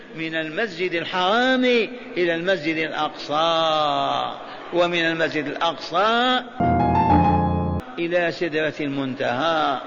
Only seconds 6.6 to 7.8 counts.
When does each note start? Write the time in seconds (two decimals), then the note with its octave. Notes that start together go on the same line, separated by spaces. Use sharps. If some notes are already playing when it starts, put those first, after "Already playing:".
Already playing: F1 E2 B2 G#3 F5
6.80 G#5
6.95 A5
7.09 F2 D3 G#3 G#5
7.24 G#5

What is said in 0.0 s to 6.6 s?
من المسجد الحرام إلى المسجد الأقصى ومن المسجد الأقصى